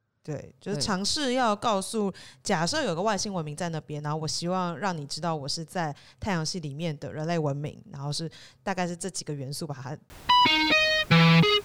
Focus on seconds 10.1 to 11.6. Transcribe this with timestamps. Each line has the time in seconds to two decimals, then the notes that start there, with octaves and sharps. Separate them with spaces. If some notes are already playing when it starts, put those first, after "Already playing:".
10.30 B5
10.46 D#4
10.71 D#5
11.11 E3
11.43 G#4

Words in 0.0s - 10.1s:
对，就是尝试要告诉，假设有个外星文明在那边，然后我希望让你知道我是在太阳系里面的人类文明，然后是大概是这几个元素把它